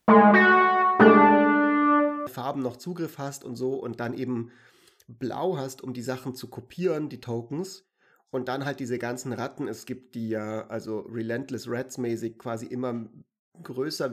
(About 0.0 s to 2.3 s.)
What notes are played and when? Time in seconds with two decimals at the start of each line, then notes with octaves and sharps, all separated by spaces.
0.08 G#3 A3
0.34 F#4
1.00 G#3 A3 D4 G4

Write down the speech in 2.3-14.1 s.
Farben noch Zugriff hast und so und dann eben blau hast, um die Sachen zu kopieren, die Tokens. Und dann halt diese ganzen Ratten, es gibt die ja, also Relentless Rats mäßig quasi immer größer